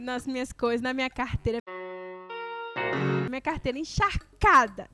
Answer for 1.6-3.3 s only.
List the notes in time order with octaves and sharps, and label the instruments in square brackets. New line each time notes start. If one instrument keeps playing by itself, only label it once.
[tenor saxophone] F#3
A#4
[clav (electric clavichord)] C2 A#2 F#4 [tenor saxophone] A#3
[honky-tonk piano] C#3 F#3 [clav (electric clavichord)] A3